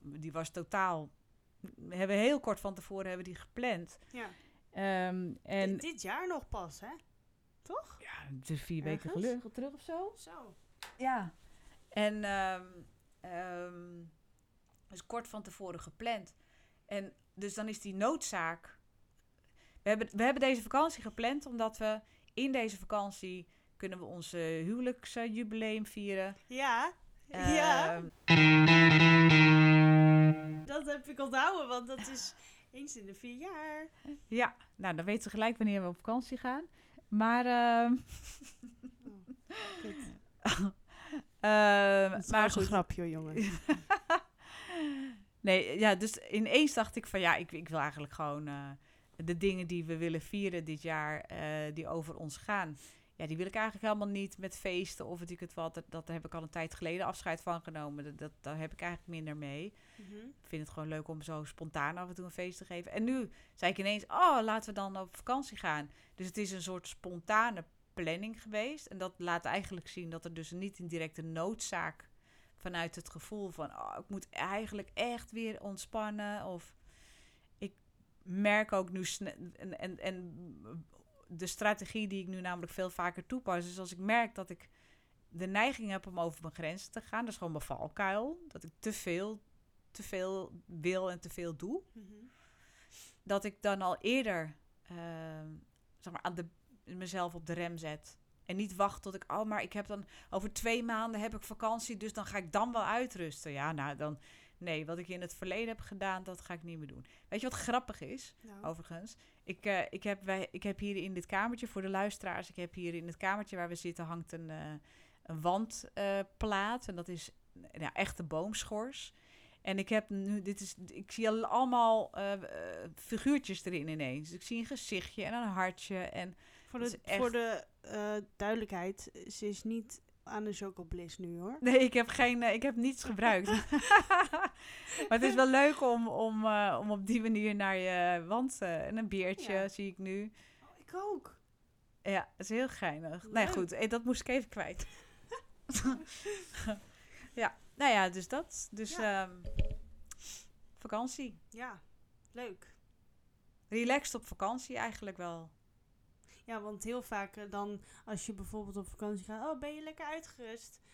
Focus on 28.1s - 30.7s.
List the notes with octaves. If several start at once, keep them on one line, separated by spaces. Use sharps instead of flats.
E3
D#3
E3
D#3
E3
D#3